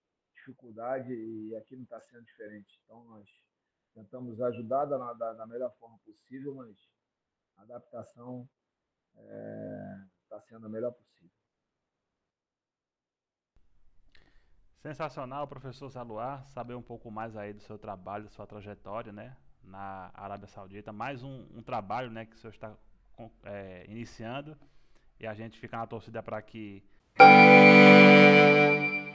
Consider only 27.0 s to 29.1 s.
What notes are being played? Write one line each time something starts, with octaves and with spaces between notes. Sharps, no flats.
D3 G3 B3 B4 G5 D7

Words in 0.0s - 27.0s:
dificuldade e aqui não está sendo diferente. Então nós tentamos ajudar da, da, da melhor forma possível, mas a adaptação está é, tá sendo a melhor possível. Sensacional, professor Saluar, saber um pouco mais aí do seu trabalho, da sua trajetória, né, na Arábia Saudita. Mais um, um trabalho, né, que o senhor está é, iniciando e a gente fica na torcida para que